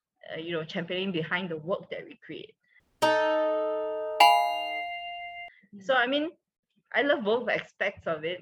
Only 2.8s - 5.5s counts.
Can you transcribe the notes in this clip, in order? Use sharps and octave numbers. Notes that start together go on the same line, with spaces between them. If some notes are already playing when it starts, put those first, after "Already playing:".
D#4 A4
F5 G#5 B5 C7 F7 F#7